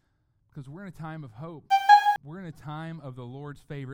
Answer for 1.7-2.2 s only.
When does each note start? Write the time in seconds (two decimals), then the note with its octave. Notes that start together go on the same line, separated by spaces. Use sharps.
1.71 G5
1.89 G#5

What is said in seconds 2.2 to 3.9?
We're in a time of the Lord's favor.